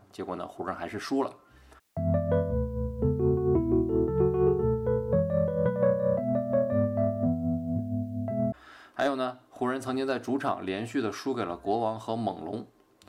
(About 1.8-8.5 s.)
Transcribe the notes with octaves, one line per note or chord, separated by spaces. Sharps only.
F#2 E3 G#3 B3 E5
D5
B4
C#2 B2 A3
E2 C#3 G#3 B3 A4
F#4
F#4
C#2 B2 G#3 B3 E4
F#4
A4
D2 C#3 F#3 A4
F#4
F#4
G#4
C#2 B2 A3 A4
B4
F#2 E3 G#3 C#5
D5
B4
B2 F#3 A3 B4
D5
C#5
D5
B2 G#3 B3 E5
D5
C#5
G#2 G#3 B3 D5
E5
F#2 E3 B3
G#2 G#3 B3
B2 G#3 B3 E5